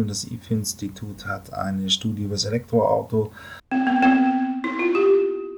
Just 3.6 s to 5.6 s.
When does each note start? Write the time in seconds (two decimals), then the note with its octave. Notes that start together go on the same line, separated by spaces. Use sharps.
3.71 C4
3.87 B3
4.03 C4
4.64 E4
4.79 F4
4.95 G4